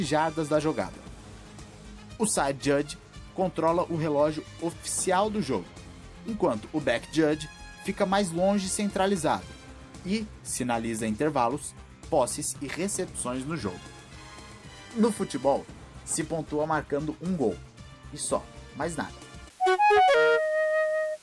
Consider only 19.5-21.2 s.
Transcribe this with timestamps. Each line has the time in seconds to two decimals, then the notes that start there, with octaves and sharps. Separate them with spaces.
19.61 F#5
19.66 F#4
19.78 G#5
19.90 G#4
19.96 F#5
20.08 C#5
20.14 A#4 D#5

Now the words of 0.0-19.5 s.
jardas da jogada. O Side Judge controla o relógio oficial do jogo, enquanto o back judge fica mais longe centralizado e sinaliza intervalos, posses e recepções no jogo. No futebol, se pontua marcando um gol e só, mais nada.